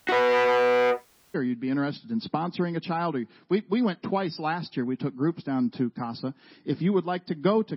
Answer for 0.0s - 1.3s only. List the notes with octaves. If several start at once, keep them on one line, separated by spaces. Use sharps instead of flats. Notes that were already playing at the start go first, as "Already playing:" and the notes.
F#4 B4